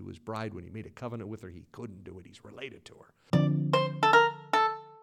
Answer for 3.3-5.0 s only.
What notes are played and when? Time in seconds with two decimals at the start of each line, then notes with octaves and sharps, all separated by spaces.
3.33 D3 F3 C4 D5
3.73 C5
4.03 A4
4.13 A#4
4.53 A4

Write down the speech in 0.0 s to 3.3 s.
to his bride when he made a covenant with her. He couldn't do it, he's related to her.